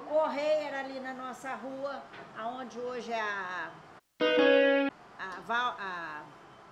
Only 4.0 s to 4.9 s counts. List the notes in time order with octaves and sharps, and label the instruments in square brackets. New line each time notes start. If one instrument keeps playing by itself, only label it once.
[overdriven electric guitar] D#4 [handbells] B4
[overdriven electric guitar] C#4 [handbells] C#5
[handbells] C#5